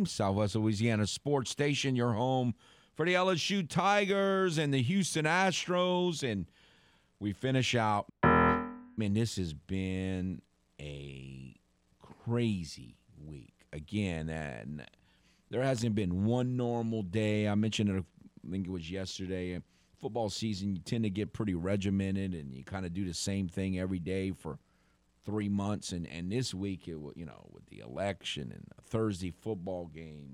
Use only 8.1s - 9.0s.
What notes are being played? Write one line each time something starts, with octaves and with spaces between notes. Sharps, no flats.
E1